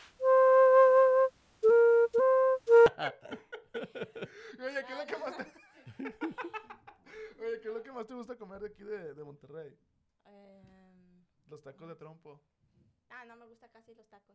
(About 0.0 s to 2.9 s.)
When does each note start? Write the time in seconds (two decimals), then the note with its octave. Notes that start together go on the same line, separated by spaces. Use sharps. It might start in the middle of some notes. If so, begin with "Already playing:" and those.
0.21 C5
1.63 A4
1.70 A#4
2.14 A#4
2.19 C5
2.69 A#4